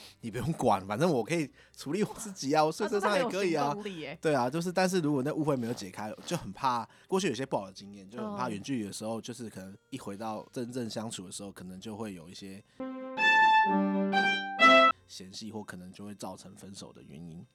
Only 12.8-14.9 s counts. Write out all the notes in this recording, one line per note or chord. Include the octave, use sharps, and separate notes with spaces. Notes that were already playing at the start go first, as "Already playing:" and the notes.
Already playing: C4
A5
G3 D4
G5
C4 E5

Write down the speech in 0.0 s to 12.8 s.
你不用管，反正我可以处理我自己啊，我睡车上也可以啊。对啊，就是但是如果那误会没有解开，就很怕过去有些不好的经验，就很怕远距离的时候，就是可能一回到真正相处的时候，可能就会有一些。